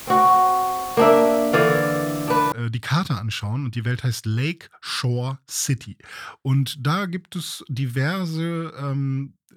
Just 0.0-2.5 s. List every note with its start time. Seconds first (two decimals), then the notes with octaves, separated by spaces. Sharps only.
0.07 C4 F#4
0.97 A#3 D4 E5
1.53 D3 E3 D5 F5
2.28 D4 B4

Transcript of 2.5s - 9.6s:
äh, die Karte anschauen und die Welt heißt Lake Shore City. Und da gibt es diverse ähm,